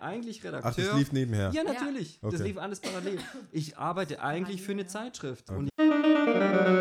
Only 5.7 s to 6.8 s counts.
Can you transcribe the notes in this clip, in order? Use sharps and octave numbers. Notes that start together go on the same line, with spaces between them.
D#4
D4
D#4
D4
A#3
F#3
G3
F#3
F#3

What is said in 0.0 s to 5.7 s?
eigentlich Redakteur. Ach, das lief nebenher. Ja, natürlich. Das Okay. lief alles parallel. Ich arbeite eigentlich für eine Zeitschrift und Okay.